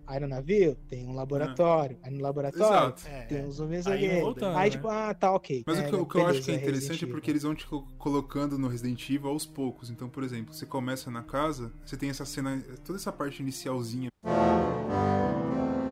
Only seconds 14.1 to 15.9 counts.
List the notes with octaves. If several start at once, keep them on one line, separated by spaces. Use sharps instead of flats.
E2 B2 F3 A3
D2 D3
G2 D3 G3 B3
D2 C3 E3
E2 B2 A3 C4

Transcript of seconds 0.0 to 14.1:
Aí no navio tem um laboratório. Aí no laboratório Exato. É, tem uns zumbis Aí voltando, Aí né? tipo, ah, tá ok. Mas É, o que, o que eu acho beleza, que é interessante é porque eles vão te co- colocando no Resident Evil aos poucos. Então, por exemplo, você começa na casa, você tem essa cena, toda essa parte inicialzinha